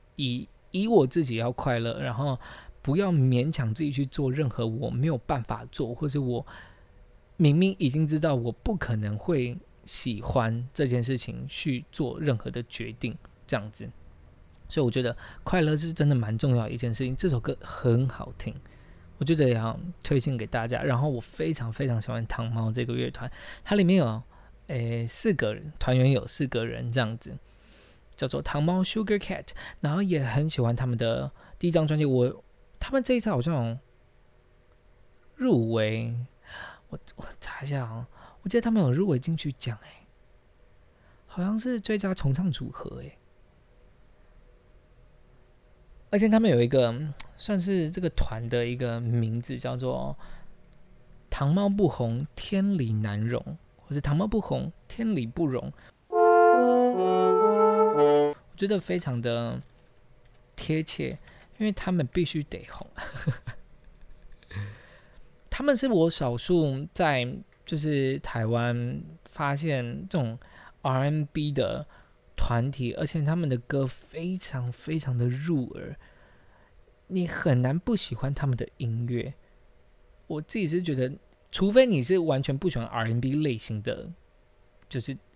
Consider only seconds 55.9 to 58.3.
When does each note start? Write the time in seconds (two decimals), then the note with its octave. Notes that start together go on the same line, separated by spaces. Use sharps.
56.13 F4 A4
56.53 B3
56.94 F#3 A4
57.41 G#3
57.93 D3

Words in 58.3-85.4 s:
我觉得非常的贴切，因为他们必须得红。他们是我少数在就是台湾发现这种 R&B 的 团体，而且他们的歌非常非常的入耳。你很难不喜欢他们的音乐。我自己是觉得，除非你是完全不喜欢 R&B 类型的，就是